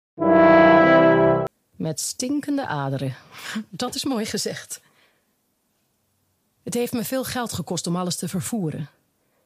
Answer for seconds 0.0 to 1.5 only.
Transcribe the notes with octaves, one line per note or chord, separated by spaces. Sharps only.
G2 D#3 F#3 E4
C2 C3 E3 G3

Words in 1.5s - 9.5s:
Met stinkende aderen. Dat is mooi gezegd. Het heeft me veel geld gekost om alles te vervoeren.